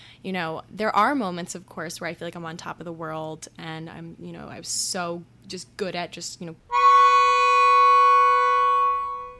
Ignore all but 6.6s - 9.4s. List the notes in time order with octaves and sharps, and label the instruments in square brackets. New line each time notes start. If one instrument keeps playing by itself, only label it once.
[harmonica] B4 C#6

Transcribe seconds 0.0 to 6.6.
you know, there are moments, of course, where I feel like I'm on top of the world and I'm, you know, I was so just good at just, you know,